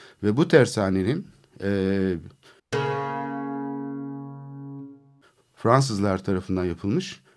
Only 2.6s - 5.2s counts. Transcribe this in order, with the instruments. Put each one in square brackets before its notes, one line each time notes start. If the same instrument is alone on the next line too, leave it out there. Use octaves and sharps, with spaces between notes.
[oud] C#3 A#3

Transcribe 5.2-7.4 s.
Fransızlar tarafından yapılmış